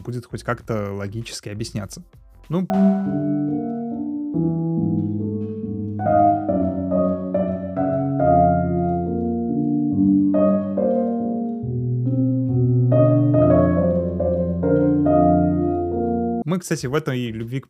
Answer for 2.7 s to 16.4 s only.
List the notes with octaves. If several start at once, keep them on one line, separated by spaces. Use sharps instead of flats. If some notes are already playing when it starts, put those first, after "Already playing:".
Already playing: G3 E5 F#5
D3
A#3
D4
E3
G#2
A3
G#2
F#5
D#3 D#5 F5
F#2 D5 E5
F#3 C#5 D#5
F#2 D5 E5
C#3 E5 F#5
F2 D#5 F5
F3
A#3
D3
G2
G3 C#5 D#5
A#3 C5 D5
G#3
B2
C4
B2
D3 C#5 D#5
F2 D#5
E5
C#5 D#5
F#3 C5 D5
F2 C5 D5
D3 A#4 C5
F2 D#5 F5
F3
A#3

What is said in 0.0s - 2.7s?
будет хоть как-то логически объясняться. Ну,